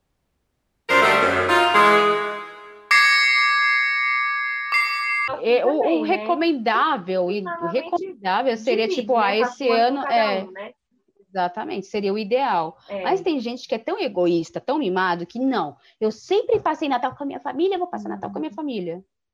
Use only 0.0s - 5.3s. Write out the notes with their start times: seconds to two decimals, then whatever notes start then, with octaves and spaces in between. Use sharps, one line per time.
0.89 F#2 F3 D4 A#4 C5
1.02 D3 D#3 G3 A3
1.21 F#2
1.49 D#4 F4
1.74 E3 G#3
2.91 D6 G#6 A#6 C7 C#7
4.72 D6 C7